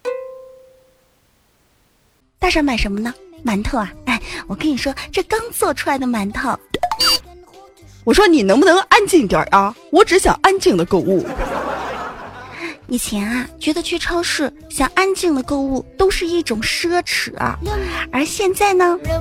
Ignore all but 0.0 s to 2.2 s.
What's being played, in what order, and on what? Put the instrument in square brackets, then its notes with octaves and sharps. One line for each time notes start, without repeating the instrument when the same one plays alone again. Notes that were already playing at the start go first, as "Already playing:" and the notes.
[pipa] B4 C5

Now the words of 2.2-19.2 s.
大婶买什么呢？馒头啊！哎，我跟你说，这刚做出来的馒头。我说你能不能安静点儿啊？我只想安静的购物。以前啊，觉得去超市想安静的购物都是一种奢侈啊，而现在呢，